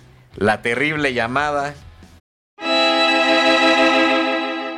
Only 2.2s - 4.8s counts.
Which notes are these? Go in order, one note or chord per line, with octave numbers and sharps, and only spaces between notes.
C4 E4 G#4 E5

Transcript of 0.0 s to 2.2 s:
la terrible llamada